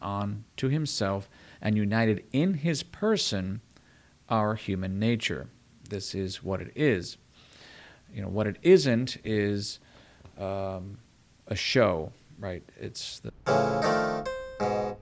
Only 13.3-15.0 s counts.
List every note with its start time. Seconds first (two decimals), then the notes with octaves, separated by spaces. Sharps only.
13.47 A2 C#3 E3 F3
13.82 D#3 F3 A3 D4 D#4
14.26 C5
14.60 G#2 B2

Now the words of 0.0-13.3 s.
on to himself and united in his person our human nature. This is what it is. You know, what it isn't is um, a show, right? It's the,